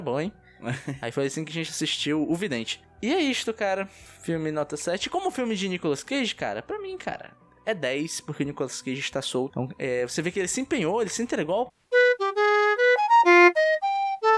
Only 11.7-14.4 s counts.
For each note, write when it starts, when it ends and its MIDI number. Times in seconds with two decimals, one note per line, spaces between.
11.92 12.12 71
12.19 12.30 67
12.35 12.76 68
12.77 12.95 71
12.97 13.07 80
13.09 13.21 82
13.25 13.47 65
13.56 13.75 75
13.82 14.14 79
14.22 14.35 69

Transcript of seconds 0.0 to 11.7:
é bom, hein? Aí foi assim que a gente assistiu O Vidente. E é isto, cara. Filme nota 7. Como filme de Nicolas Cage, cara, pra mim, cara, é 10, porque o Nicolas Cage está solto. Então, é, você vê que ele se empenhou, ele se entregou ao